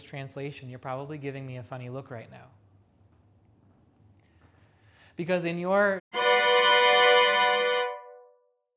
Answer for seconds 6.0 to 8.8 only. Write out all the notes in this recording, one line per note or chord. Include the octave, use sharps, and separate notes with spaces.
B4 D5 F#5 B5 C6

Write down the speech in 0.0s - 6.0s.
translation, you're probably giving me a funny look right now. Because in your